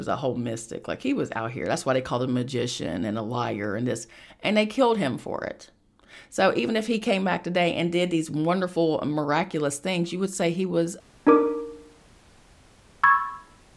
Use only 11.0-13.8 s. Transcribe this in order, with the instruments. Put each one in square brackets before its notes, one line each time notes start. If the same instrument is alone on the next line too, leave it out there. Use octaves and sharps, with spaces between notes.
[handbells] D4 D#4 A#4 D6
B5 C#6 E6 G#6 A6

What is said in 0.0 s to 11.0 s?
was a whole mystic. Like he was out here. That's why they called him a magician and a liar and this. And they killed him for it. So even if he came back today and did these wonderful, miraculous things, you would say he was